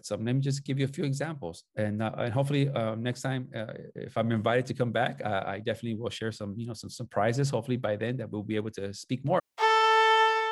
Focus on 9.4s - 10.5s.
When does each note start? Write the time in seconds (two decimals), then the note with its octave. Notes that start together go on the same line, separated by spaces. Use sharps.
9.59 A4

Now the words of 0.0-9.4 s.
some. Let me just give you a few examples. And, uh, and hopefully uh, next time uh, if i'm invited to come back uh, i definitely will share some you know some surprises hopefully by then that we'll be able to speak more